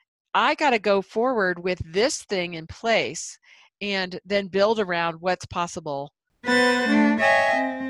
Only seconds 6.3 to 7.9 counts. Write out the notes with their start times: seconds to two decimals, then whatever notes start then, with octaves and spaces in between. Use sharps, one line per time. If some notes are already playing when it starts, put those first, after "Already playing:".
6.46 B3 B4 C5 F#5 A6
6.88 A3 D4
7.19 C#5 D#5 E5 G5 G#5
7.56 C4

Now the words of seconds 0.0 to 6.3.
I got to go forward with this thing in place and then build around what's possible